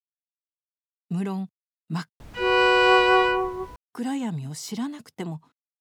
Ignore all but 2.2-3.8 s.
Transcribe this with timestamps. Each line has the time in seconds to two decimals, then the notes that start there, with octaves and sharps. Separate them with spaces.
2.39 F#4 B4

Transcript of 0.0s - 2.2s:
無論真っ